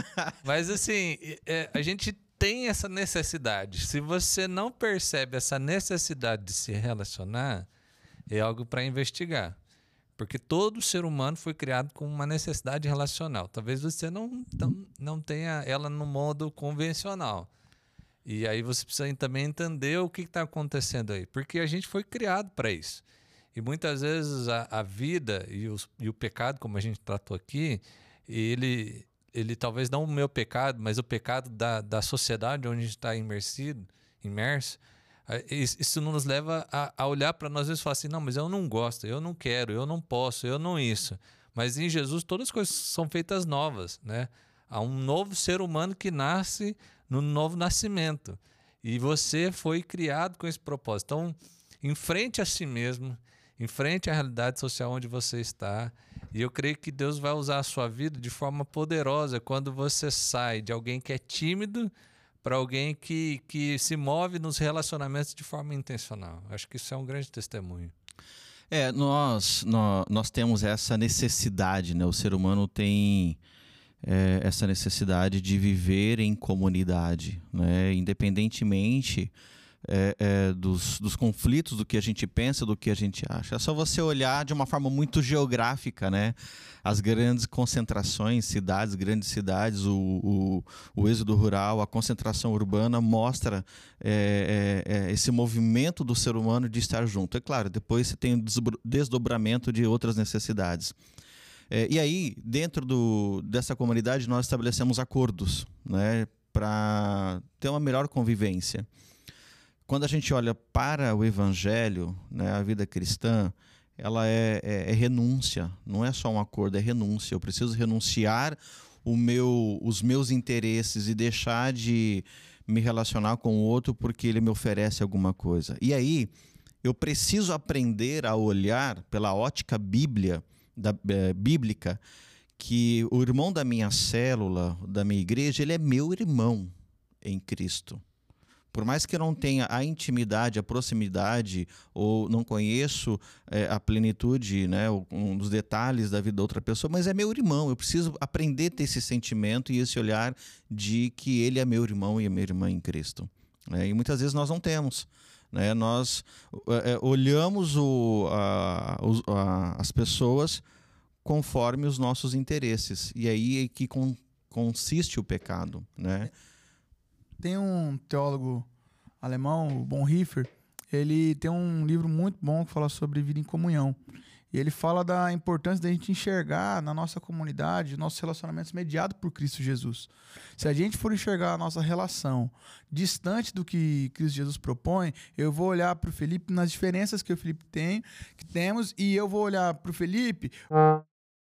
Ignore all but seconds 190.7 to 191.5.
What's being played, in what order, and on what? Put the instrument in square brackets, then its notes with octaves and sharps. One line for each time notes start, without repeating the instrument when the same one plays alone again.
[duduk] D#3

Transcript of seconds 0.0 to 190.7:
Mas assim, é, a gente tem essa necessidade. Se você não percebe essa necessidade de se relacionar, é algo para investigar. Porque todo ser humano foi criado com uma necessidade relacional. Talvez você não, não, tenha ela no modo convencional. E aí você precisa também entender o que está acontecendo aí. Porque a gente foi criado para isso. E muitas vezes a, a vida e, os, e o pecado, como a gente tratou aqui, ele, ele talvez não o meu pecado, mas o pecado da, da sociedade onde a gente está imersido, imerso, isso nos leva a, a olhar para nós e falar assim: não, mas eu não gosto, eu não quero, eu não posso, eu não isso. Mas em Jesus todas as coisas são feitas novas, né? Há um novo ser humano que nasce no novo nascimento. E você foi criado com esse propósito. Então, enfrente a si mesmo, enfrente a realidade social onde você está. E eu creio que Deus vai usar a sua vida de forma poderosa quando você sai de alguém que é tímido para alguém que, que se move nos relacionamentos de forma intencional. Acho que isso é um grande testemunho. É, nós, nós, nós temos essa necessidade, né? O ser humano tem é, essa necessidade de viver em comunidade, né? Independentemente é, é, dos, dos conflitos, do que a gente pensa, do que a gente acha. É só você olhar de uma forma muito geográfica, né? As grandes concentrações, cidades, grandes cidades, o, o, o êxodo rural, a concentração urbana mostra é, é, é esse movimento do ser humano de estar junto. É claro, depois você tem o desdobramento de outras necessidades. É, e aí, dentro do, dessa comunidade, nós estabelecemos acordos né, para ter uma melhor convivência quando a gente olha para o evangelho, né, a vida cristã, ela é, é, é, renúncia, não é só um acordo, é renúncia. Eu preciso renunciar o meu, os meus interesses e deixar de me relacionar com o outro porque ele me oferece alguma coisa. E aí, eu preciso aprender a olhar pela ótica bíblia, da, é, bíblica que o irmão da minha célula, da minha igreja, ele é meu irmão em Cristo por mais que eu não tenha a intimidade, a proximidade, ou não conheço é, a plenitude, né, um dos detalhes da vida da outra pessoa, mas é meu irmão. Eu preciso aprender a ter esse sentimento e esse olhar de que ele é meu irmão e é minha irmã em Cristo. É, e muitas vezes nós não temos. Né? Nós é, olhamos o, a, a, as pessoas conforme os nossos interesses. E aí é que con, consiste o pecado. Né? Tem um teólogo alemão, o Bonhoeffer, ele tem um livro muito bom que fala sobre vida em comunhão. E ele fala da importância da gente enxergar na nossa comunidade nossos relacionamentos mediados por Cristo Jesus. Se a gente for enxergar a nossa relação distante do que Cristo Jesus propõe, eu vou olhar para o Felipe nas diferenças que o Felipe tem, que temos, e eu vou olhar para o Felipe